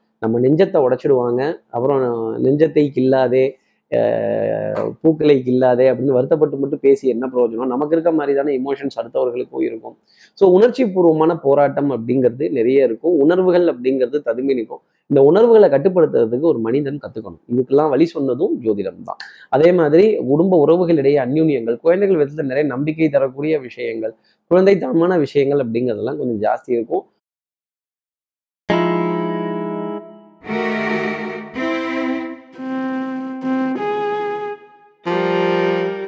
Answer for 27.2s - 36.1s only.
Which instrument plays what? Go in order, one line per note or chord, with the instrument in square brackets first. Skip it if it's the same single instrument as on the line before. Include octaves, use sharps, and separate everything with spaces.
[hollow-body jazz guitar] F3 [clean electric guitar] G#3 D#4 E4
[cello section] D#3 A3 F#4 G4 A#4
C4 E4
[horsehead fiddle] C4
C4
G#4
[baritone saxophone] F3 [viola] G3 A#4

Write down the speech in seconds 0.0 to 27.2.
நம்ம நெஞ்சத்தை உடைச்சிடுவாங்க. அப்புறம் நெஞ்சத்தை கில்லாதே பூக்களை இல்லாதே அப்படின்னு வருத்தப்பட்டு மட்டும் பேசி என்ன பிரயோஜனம்? நமக்கு இருக்க மாதிரி தானே இமோஷன்ஸ் அடுத்தவர்களுக்கும் இருக்கும் ஸோ உணர்ச்சி பூர்வமான போராட்டம் அப்படிங்கிறது நிறைய இருக்கும். உணர்வுகள் அப்படிங்கிறது ததும்பி நிற்கும். இந்த உணர்வுகளை கட்டுப்படுத்துறதுக்கு ஒரு மனிதன் கத்துக்கணும். இதுக்கெல்லாம் வழி சொன்னதும் ஜோதிடம் தான். அதே மாதிரி குடும்ப உறவுகளிடையே அந்யூன்யங்கள் குழந்தைகள் விதத்தில் நிறைய நம்பிக்கை தரக்கூடிய விஷயங்கள் குழந்தைத்தனமான விஷயங்கள் அப்படிங்கிறதெல்லாம் கொஞ்சம் ஜாஸ்தி இருக்கும்.